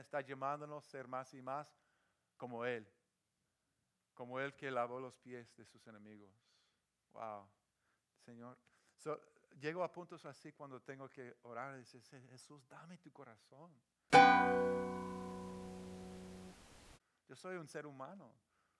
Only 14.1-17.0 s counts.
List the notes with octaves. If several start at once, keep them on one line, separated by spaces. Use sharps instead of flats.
F#2 B3 B4 G5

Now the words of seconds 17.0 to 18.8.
Yo soy un ser humano.